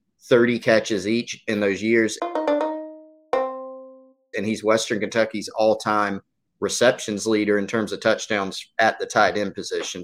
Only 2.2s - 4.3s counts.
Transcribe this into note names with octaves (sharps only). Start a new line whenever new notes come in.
F4
D#4
D4
D#4
C4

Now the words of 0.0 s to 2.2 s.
30 catches each in those years.